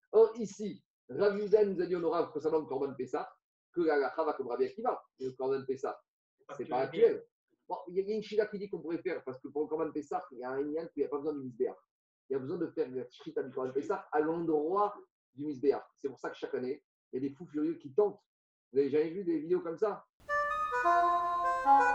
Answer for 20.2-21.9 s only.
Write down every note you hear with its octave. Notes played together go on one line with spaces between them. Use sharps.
D5
D#6
B4
F4
F4
F4
C5
C#4
B4